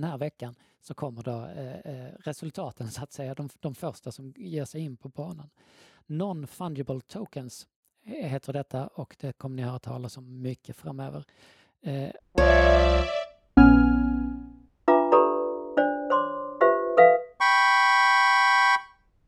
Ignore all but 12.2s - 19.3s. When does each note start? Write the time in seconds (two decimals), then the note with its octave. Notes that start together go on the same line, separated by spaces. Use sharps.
12.38 C2 F3 C#5 D5 E5
13.57 A#1 B3 C#4 G#5 F6
14.88 D4 F4 B4 E5 A#5 D6
15.12 G4 A4 B4 D5 A#5 B5
15.77 D4 C5 D5
16.10 C5 C#5 C6 D6
16.61 F4 G4 B4 C5 E5
16.97 A4 B4 E5 F5
17.41 G5 B5 C#6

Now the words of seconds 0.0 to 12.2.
här veckan så kommer då eh, eh, resultaten så att säga, de, de första som ger sig in på banan. Non-fungible tokens heter detta och det kommer ni höra talas om mycket framöver. Eh,